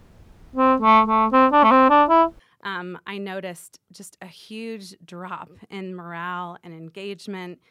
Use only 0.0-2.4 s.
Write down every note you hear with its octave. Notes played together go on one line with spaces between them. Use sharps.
C4
A3
A3
C4
D4
A3
C4
D4
E4